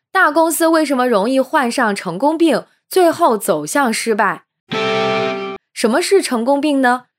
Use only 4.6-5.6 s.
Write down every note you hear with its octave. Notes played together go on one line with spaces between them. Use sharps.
G3 C4 G4 A4 E5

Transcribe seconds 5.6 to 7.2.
什么是成功病呢？